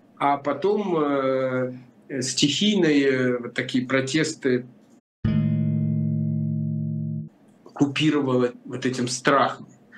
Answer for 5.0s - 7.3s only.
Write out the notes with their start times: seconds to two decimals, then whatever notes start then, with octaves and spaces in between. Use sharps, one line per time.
5.24 A2 D#3 G#3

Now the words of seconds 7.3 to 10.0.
купировала вот этим страхом.